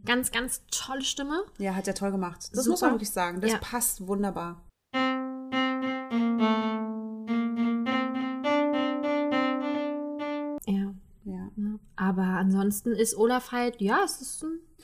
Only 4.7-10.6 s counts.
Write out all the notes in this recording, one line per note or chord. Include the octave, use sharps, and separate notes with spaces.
C4
C4
C4
A#3
A3
A#3
A#3
C4
C4
D4
C4
D4
C4
D4
D4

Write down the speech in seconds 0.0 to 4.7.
Ganz, ganz tolle Stimme. Ja, hat er toll gemacht. Das Super. muss man wirklich sagen. Das Ja. passt wunderbar.